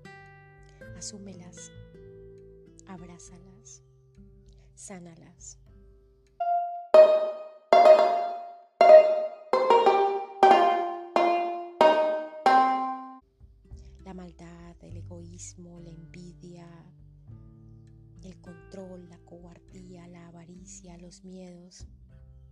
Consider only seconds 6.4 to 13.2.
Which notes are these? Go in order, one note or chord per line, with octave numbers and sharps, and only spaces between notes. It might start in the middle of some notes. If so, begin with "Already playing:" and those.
Already playing: F5
D#5
F5
D#5
F5
F5
D#5
C5
A#4
G4
G4
F4
F4
D#4
C4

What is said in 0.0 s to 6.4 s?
Asúmelas, abrázalas, sánalas.